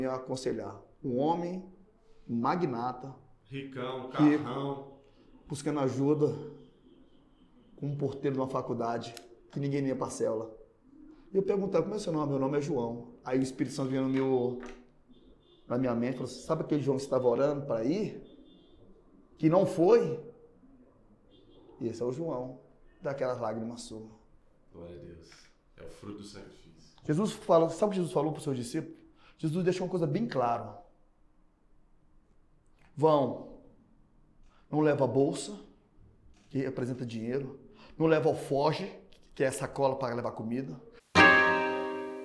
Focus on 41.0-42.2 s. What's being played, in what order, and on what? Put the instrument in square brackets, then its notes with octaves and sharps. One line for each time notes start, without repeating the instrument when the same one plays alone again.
[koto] C4 D#4 G4 C5 C#5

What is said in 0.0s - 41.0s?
me aconselhar. Um homem, um magnata, ricão, carrão, buscando ajuda com um porteiro de uma faculdade que ninguém nem parcela. E eu perguntava, como é seu nome? Meu nome é João. Aí o Espírito Santo vinha no meu, na minha mente e falou assim, sabe aquele João que estava orando para ir? que não foi, esse é o João, daquelas lágrimas suas. Glória a Deus. É o fruto do sacrifício. Jesus falou, sabe o que Jesus falou para os seus discípulos? Jesus deixou uma coisa bem clara. Vão, não leva a bolsa, que representa dinheiro, não leva alfoge, que é sacola para levar comida,